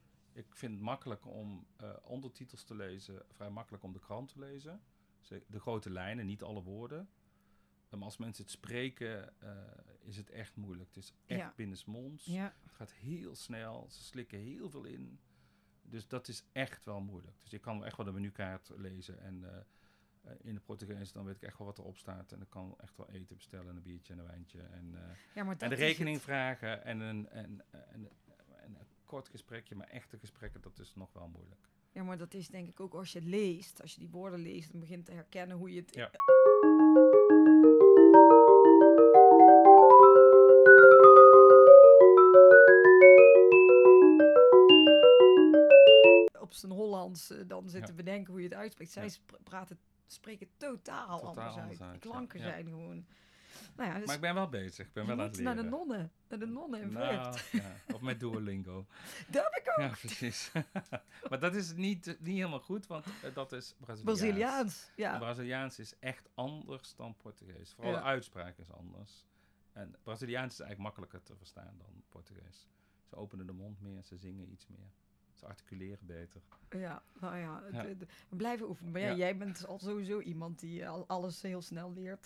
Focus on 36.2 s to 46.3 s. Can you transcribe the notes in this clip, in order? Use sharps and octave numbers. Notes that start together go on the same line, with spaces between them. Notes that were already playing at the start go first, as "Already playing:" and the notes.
Already playing: C#6
C5
G#4
D#4
D#4
C5
G#4
D#4
D#4
A#4
G4
E4
D5 A#5
A#4
G4
E4
D5
A#4
G4 F#5
E4
F#5
D5
G4 G5
A5
C5
B5
G4 E6
C5
G4
C5
G4 F#6
F6
C5
E6
G4 D#6
C5 D#6
G4
C5
C#5
A#4
F#4
F#4 E6
C#5 E6
A#4 F#6
F#4 G#6
F#4 A6
C#5 C#7
A#4 D#7
F#4
F#4 E7
B4
F#4
D#4
D5
B4
F#4
D#4 F7
D5
B4
F#4
D#4
D5
C#5 E7
A4 F7
F4 E7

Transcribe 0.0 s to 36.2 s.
Ik vind het makkelijk om eh, ondertitels te lezen, vrij makkelijk om de krant te lezen. Ze- De grote lijnen, niet alle woorden. Maar als mensen het spreken, eh, is het echt moeilijk. Het is echt Ja. binnensmonds. Ja. Het gaat heel snel. Ze slikken heel veel in. Dus dat is echt wel moeilijk. Dus ik kan echt wel de menukaart lezen. En eh, eh, in de Portugees, dan weet ik echt wel wat erop staat. En ik kan echt wel eten bestellen, een biertje en een wijntje. En, eh, ja en de rekening vragen en een, en, en, en een kort gesprekje, maar echte gesprekken, dat is nog wel moeilijk. Ja, maar dat is denk ik ook als je het leest. Als je die woorden leest en begint te herkennen hoe je het Ja.